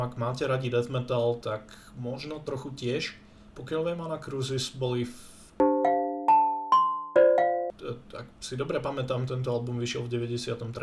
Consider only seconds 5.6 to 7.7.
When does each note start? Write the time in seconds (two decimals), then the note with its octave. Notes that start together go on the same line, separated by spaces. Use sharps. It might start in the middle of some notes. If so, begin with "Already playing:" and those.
Already playing: D4 G4 C5 A5
5.85 F5
6.28 A5
6.72 C6
7.16 F4 C5 D5
7.38 F5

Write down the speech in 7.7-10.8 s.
ak si dobre pamätám, tento album vyšiel v 93.